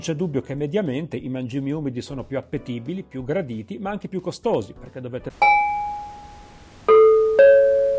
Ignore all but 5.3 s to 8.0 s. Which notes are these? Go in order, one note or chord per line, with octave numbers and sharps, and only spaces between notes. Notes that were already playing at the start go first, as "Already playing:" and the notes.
G#5
A4
C#5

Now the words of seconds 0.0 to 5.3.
c'è dubbio che mediamente i mangimi umidi sono più appetibili, più graditi, ma anche più costosi, perché dovete